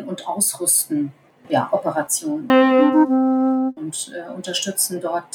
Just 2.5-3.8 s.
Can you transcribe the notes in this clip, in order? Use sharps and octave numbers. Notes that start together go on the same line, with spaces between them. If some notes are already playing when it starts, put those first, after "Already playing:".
Already playing: C4
D4
D#4
C4